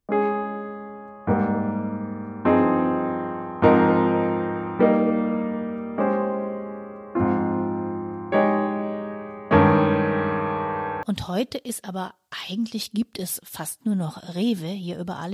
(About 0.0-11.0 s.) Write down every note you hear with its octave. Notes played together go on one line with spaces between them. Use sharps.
G#3 C#4 G#4
G#2 G3 A#3
G2 F3 C4 D#4 G#4
G#2 F3 C4 D#4 A#4
G3 A#3 D#4
G#3 C#4 G4 C5
G#2 F3 C4 F4
G#3 D#4 G4 C#5
G2 D#3 G#3 C#4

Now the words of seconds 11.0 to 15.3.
Und heute ist aber eigentlich gibt es fast nur noch Rewe hier überall.